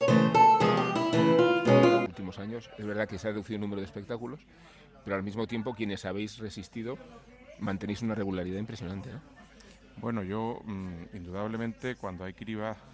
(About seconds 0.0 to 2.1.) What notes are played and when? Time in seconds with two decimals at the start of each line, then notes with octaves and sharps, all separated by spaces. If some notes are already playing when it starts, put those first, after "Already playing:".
0.01 C#5
0.08 C#3 E3 A3 C5
0.34 A4
0.60 E2 C3 F3 G#3 G#4
0.77 G4
0.95 E4
1.13 C#3 E3 A3 E4
1.39 F4
1.65 B2 G#3 C#4
1.83 F4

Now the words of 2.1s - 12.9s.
últimos años. Es verdad que se ha reducido el número de espectáculos, pero al mismo tiempo quienes habéis resistido mantenéis una regularidad impresionante. ¿no? Bueno, yo mm, indudablemente cuando hay criba,